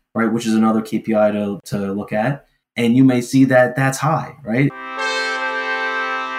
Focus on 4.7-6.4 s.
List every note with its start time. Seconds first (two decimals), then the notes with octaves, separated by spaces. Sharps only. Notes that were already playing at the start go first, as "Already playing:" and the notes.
Already playing: C4 E4 G4
4.98 A4 C5
5.39 A4 C5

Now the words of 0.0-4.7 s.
right, which is another KPI to, to look at. And you may see that that's high, right?